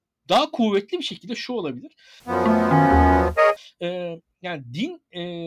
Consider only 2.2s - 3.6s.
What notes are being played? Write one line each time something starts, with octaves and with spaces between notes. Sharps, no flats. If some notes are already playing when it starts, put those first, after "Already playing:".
F#2 F3 B3
A3
D#3 C#4
D#2
G#4 A#4 C#5 D#5